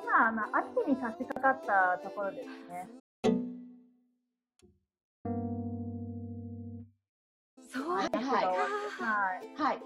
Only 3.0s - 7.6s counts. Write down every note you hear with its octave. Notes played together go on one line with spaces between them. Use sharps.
B2 F#3 A3 B3
G2 A#3 B3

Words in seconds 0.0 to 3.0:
今あの秋に差し掛かったところですね。